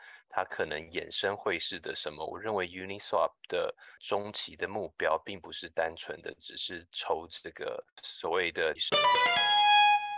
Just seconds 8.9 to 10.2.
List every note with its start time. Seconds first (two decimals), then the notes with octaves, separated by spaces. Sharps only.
8.94 D5
9.05 B5
9.15 B4
9.26 F5
9.37 G#5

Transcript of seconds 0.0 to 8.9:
它可能衍生会是的什么？我认为 Uniswap 的中期的目标并不是单纯的只是抽这个所谓的